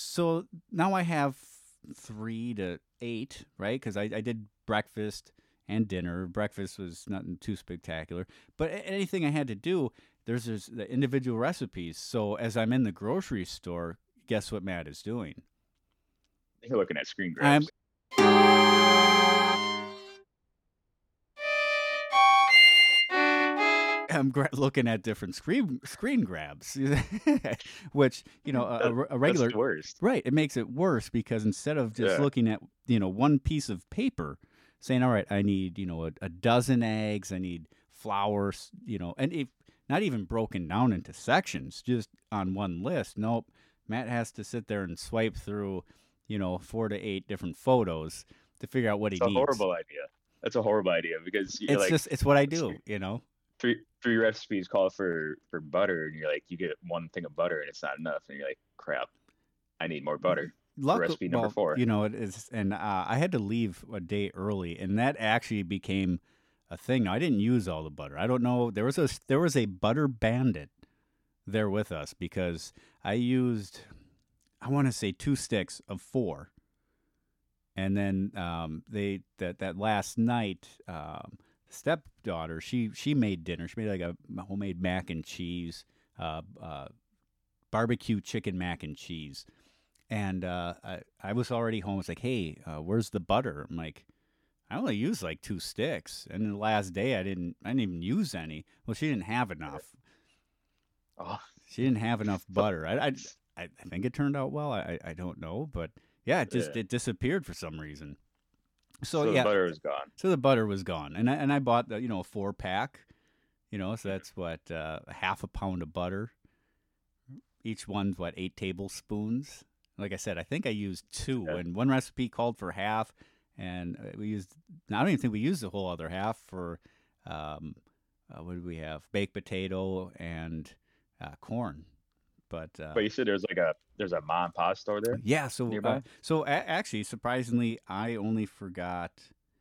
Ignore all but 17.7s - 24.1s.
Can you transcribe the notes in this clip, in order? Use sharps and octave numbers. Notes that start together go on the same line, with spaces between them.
G#2 F#3 G4 G#4 G5 C6
D5 D#5
G5 C#6
C7 F7
D4 F#4
E4 G#4